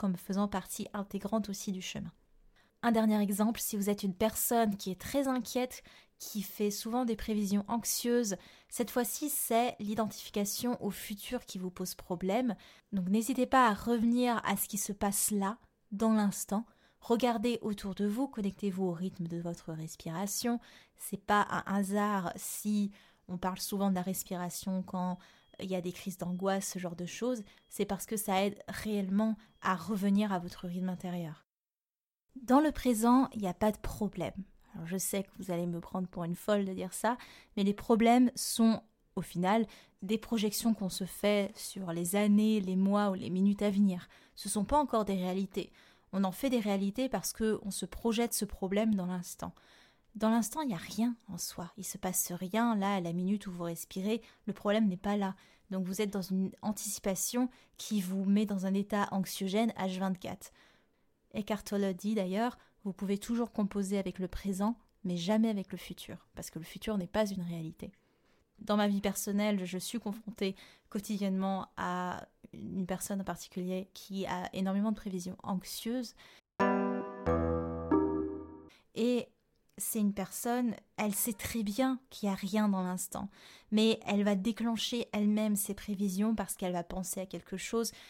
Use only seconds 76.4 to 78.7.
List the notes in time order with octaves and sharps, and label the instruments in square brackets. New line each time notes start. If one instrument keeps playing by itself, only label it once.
[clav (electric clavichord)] G3 B3 [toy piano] D#5 B5 D6
[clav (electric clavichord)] E2 [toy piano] B4 D6
[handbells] D#4 G4